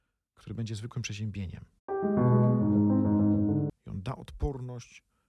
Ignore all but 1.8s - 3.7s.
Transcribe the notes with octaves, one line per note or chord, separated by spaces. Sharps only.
G4
G#3
B2
G#3
G#3
G#2
G#2
C4
G#2
G#2
G#2
D3